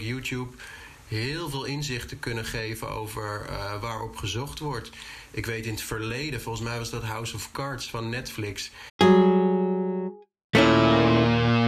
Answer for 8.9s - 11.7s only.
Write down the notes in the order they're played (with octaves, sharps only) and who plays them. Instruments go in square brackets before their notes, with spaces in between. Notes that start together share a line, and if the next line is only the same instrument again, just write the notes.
[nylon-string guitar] F#3 G3 [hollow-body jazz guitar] G#4
[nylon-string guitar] D#2 [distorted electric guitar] A#2 [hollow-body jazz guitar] A3 C#4 E4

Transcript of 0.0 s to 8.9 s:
YouTube, heel veel inzichten kunnen geven over uh, waarop gezocht wordt. Ik weet in het verleden, volgens mij was dat House of Cards van Netflix,